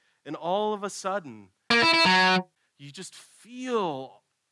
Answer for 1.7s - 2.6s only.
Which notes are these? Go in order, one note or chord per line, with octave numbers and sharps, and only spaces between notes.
A#3
E4
E4
F#3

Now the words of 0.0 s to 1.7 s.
and all of a sudden